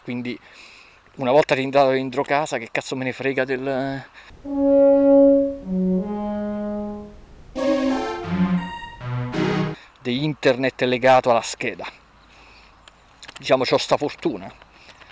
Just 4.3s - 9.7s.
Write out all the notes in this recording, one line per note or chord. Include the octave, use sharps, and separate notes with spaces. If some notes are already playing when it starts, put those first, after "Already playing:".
C#4
F#3
G#3
C4 D#4 C#5
F4 A4 G5
F#2 F3
A#5
B2
B2 D#3 F#3 D#4 G#4